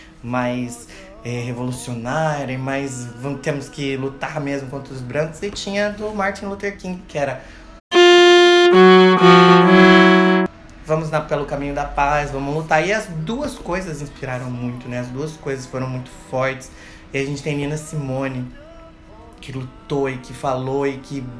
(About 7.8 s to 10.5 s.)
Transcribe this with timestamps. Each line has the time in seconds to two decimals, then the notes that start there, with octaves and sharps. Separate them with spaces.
7.94 F4
8.73 F#3 F#4
9.20 F3 F#4
9.65 F#3 E4